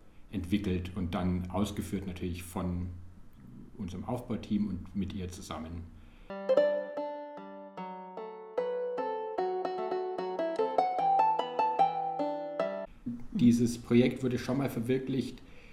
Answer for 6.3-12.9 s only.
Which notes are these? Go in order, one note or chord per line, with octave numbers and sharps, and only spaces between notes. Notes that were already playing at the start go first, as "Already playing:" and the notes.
Already playing: G3
C5
D4 D5
D4
G3
F#3
A3
F#3 B4
C4 A4
F#3 F#4
F#4
A3
F#4
F#3 F#4
E4
C4 A4
F#5
E3 G5
A5
B3 B5
A5
E3 G5
D4
G3 E5